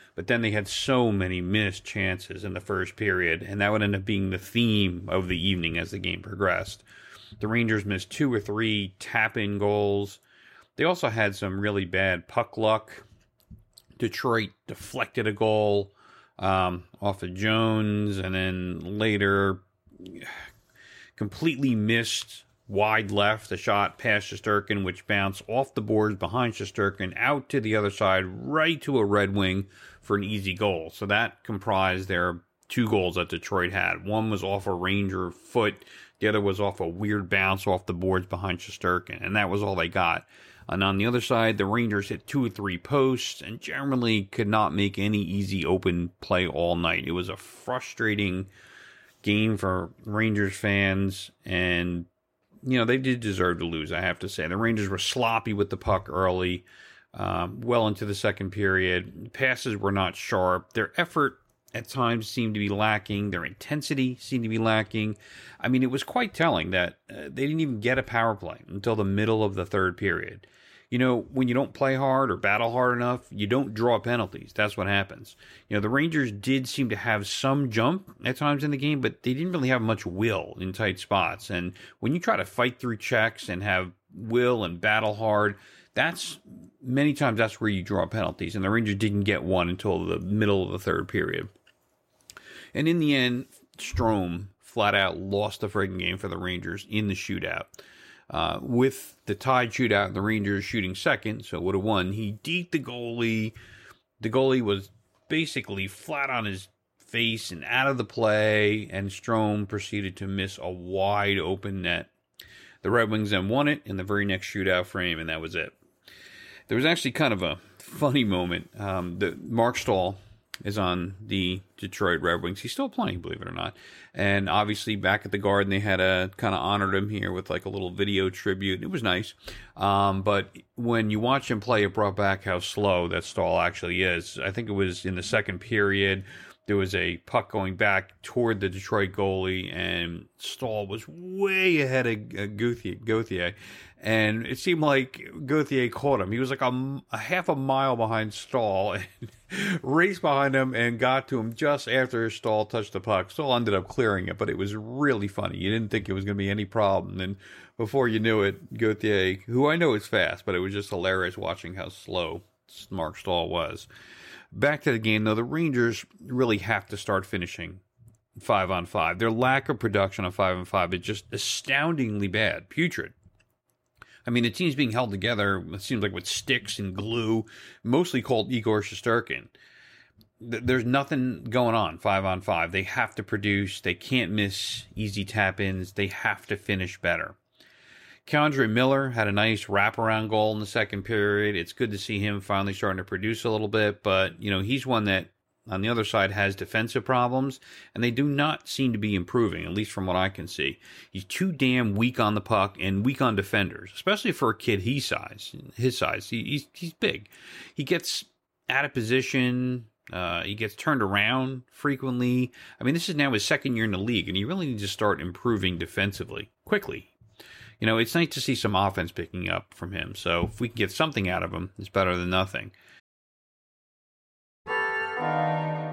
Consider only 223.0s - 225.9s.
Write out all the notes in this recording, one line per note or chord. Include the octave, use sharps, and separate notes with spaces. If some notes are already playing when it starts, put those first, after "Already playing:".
G4 A4 B4 C#5 F6
D#3 B3 D4 D#4 F4